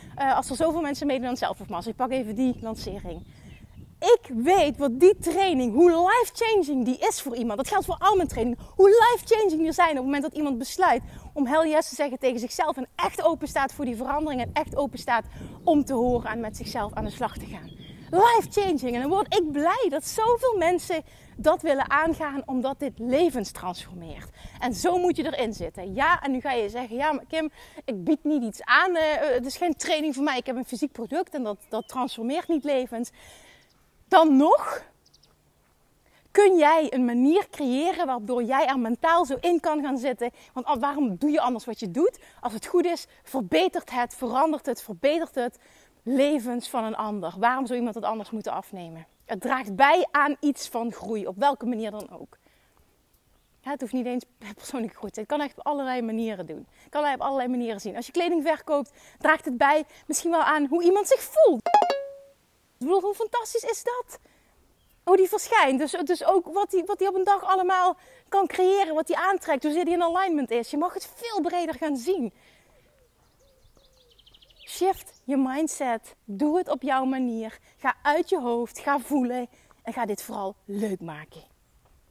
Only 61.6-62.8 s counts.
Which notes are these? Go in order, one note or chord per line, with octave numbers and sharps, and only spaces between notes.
F5
G#5
F5
C#5